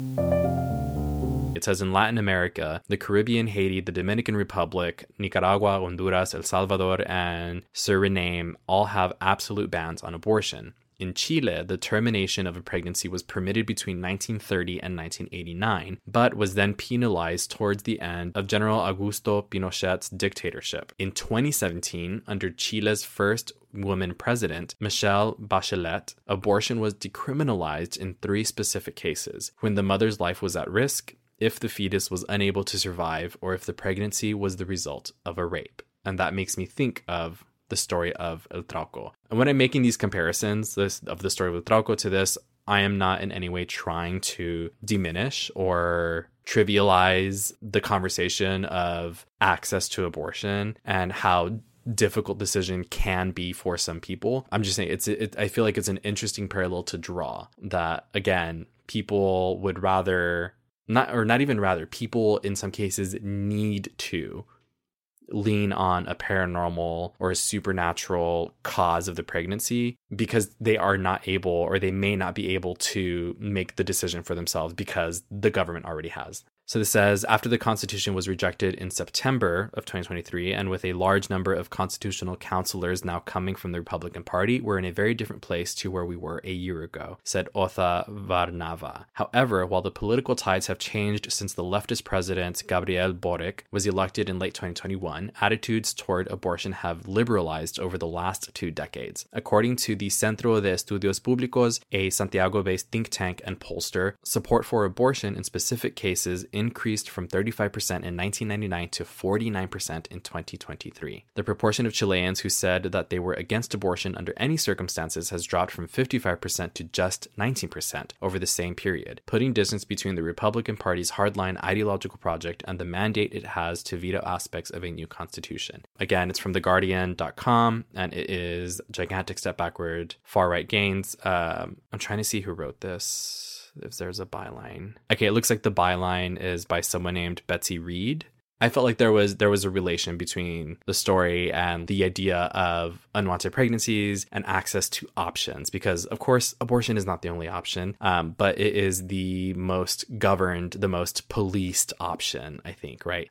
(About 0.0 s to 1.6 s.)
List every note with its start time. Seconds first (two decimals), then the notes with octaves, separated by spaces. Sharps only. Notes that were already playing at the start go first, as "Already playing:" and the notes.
Already playing: C3
0.18 F2 D5
0.32 D5
0.44 C3 F5
0.57 F5
0.70 D2
0.96 D2
1.22 C3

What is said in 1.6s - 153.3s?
It says in Latin America, the Caribbean, Haiti, the Dominican Republic, Nicaragua, Honduras, El Salvador, and Suriname all have absolute bans on abortion. In Chile, the termination of a pregnancy was permitted between 1930 and 1989, but was then penalized towards the end of General Augusto Pinochet's dictatorship. In 2017, under Chile's first woman president, Michelle Bachelet, abortion was decriminalized in three specific cases when the mother's life was at risk, if the fetus was unable to survive, or if the pregnancy was the result of a rape. And that makes me think of the story of El Trauco. And when I'm making these comparisons this, of the story of El Trauco to this, I am not in any way trying to diminish or trivialize the conversation of access to abortion and how difficult decision can be for some people. I'm just saying it's it, I feel like it's an interesting parallel to draw that again people would rather not or not even rather people in some cases need to lean on a paranormal or a supernatural cause of the pregnancy because they are not able or they may not be able to make the decision for themselves because the government already has. So this says after the Constitution was rejected in September of 2023, and with a large number of constitutional counselors now coming from the Republican Party, we're in a very different place to where we were a year ago, said Otha Varnava. However, while the political tides have changed since the leftist president Gabriel Boric was elected in late 2021, attitudes toward abortion have liberalized over the last two decades. According to the Centro de Estudios Públicos, a Santiago based think tank and pollster, support for abortion in specific cases increased from 35% in 1999 to 49% in 2023. The proportion of Chileans who said that they were against abortion under any circumstances has dropped from 55% to just 19% over the same period, putting distance between the Republican Party's hardline ideological project and the mandate it has to veto aspects of a new constitution. Again, it's from theguardian.com and it is gigantic step backward, far right gains. Um, I'm trying to see who wrote this if there's a byline. Okay, it looks like the byline is by someone named Betsy Reed. I felt like there was there was a relation between the story and the idea of unwanted pregnancies and access to options because of course abortion is not the only option um, but it is the most governed the most policed option I think right